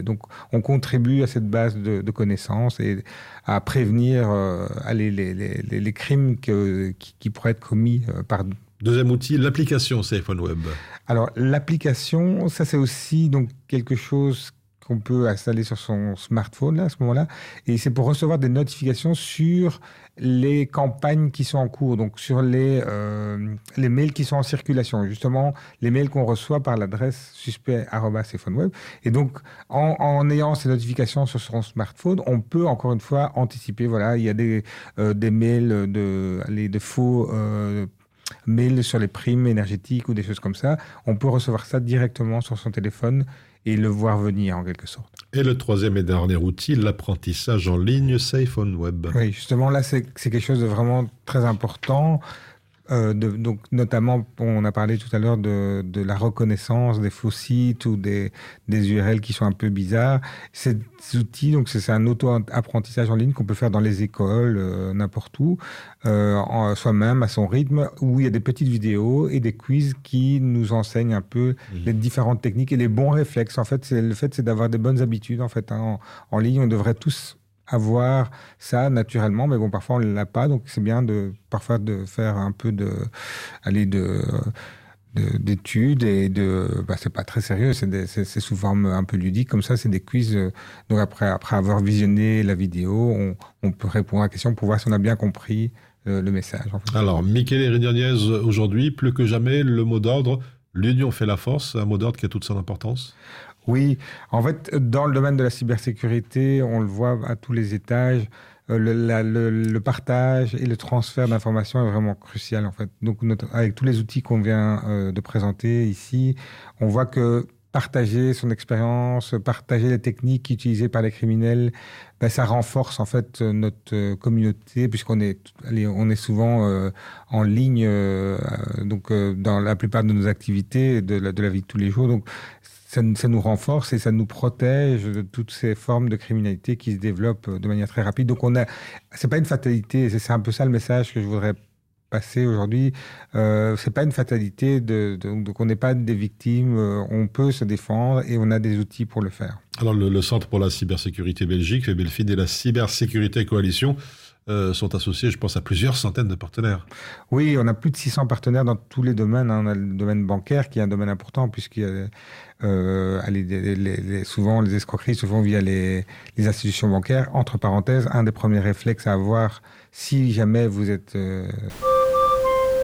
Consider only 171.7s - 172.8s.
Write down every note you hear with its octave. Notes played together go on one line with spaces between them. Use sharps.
C5 D6
D6
C5
C6